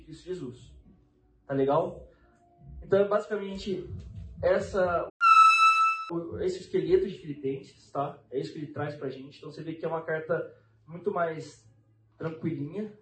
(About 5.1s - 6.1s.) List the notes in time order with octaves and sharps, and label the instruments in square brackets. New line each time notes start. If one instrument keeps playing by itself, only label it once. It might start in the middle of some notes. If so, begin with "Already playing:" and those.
[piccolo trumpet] E6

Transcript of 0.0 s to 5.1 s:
Cristo Jesus. Tá legal? Então, é basicamente essa,